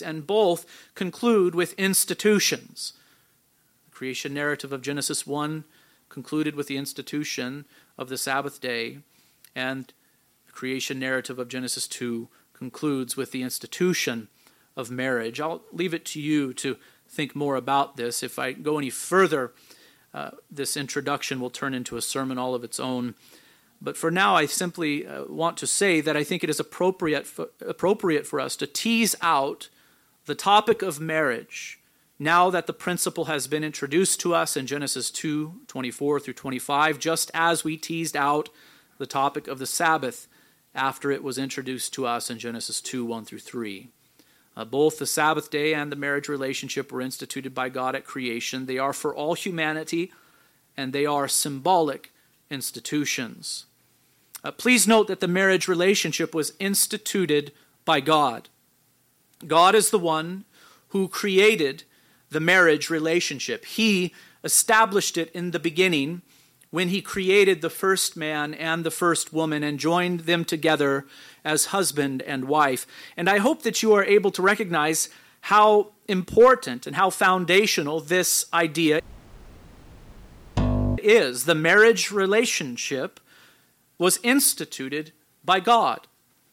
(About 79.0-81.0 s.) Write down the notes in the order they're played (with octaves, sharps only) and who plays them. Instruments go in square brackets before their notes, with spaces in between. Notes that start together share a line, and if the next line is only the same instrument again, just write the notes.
[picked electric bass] G1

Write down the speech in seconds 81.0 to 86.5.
is. The marriage relationship was instituted by God.